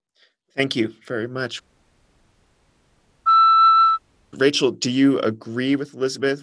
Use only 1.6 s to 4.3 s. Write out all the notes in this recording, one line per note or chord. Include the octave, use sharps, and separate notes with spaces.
E6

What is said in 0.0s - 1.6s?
Thank you very much.